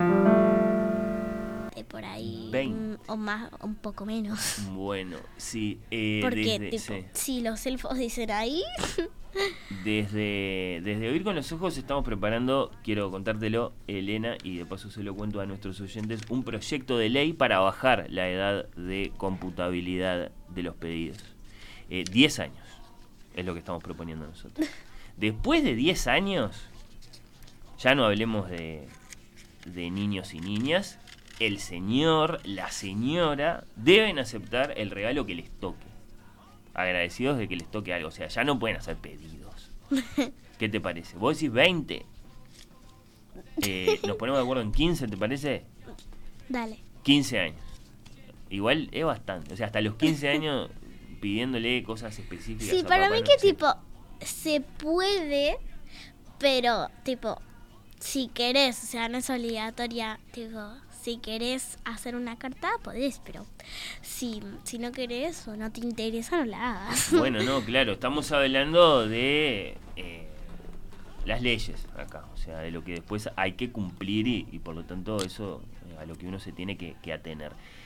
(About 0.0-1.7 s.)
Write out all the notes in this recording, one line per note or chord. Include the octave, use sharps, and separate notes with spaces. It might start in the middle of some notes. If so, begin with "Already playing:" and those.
Already playing: F3
G3
A3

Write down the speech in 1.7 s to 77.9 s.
por ahí. 20. mm, O más, un poco menos. Bueno, sí. eh, Porque, desde, tipo, sí. si los elfos dicen ahí, Desde, desde Oír con los Ojos estamos preparando, quiero contártelo, Elena, y de paso se lo cuento a nuestros oyentes, un proyecto de ley para bajar la edad de computabilidad de los pedidos. Eh, 10 años es lo que estamos proponiendo nosotros. Después de 10 años, ya no hablemos de, de niños y niñas, el señor, la señora deben aceptar el regalo que les toque agradecidos de que les toque algo. O sea, ya no pueden hacer pedidos. ¿Qué te parece? ¿Vos decís 20? Eh, ¿Nos ponemos de acuerdo en 15, te parece? Dale. 15 años. Igual es bastante. O sea, hasta los 15 años pidiéndole cosas específicas. Sí, para mí que tipo se puede, pero tipo si querés, o sea, no es obligatoria, tipo si querés hacer una carta, podés, pero si, si no querés o no te interesa, no la hagas. Bueno, no, claro, estamos hablando de eh, las leyes acá, o sea, de lo que después hay que cumplir y, por lo tanto eso eh, a lo que uno se tiene que, que atener.